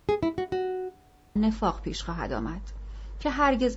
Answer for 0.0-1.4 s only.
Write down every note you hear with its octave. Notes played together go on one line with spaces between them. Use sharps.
G#4
E4
F#4
F#4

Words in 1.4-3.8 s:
نفاق پیش خواهد آمد که هرگز